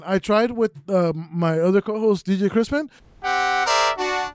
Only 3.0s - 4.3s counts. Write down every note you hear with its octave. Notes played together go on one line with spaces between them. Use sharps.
C4 G4 F#5
G#4 A#4 C5 D5 E5
D4 F#4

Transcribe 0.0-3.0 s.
I tried with uh, my other co-host DJ Crispin.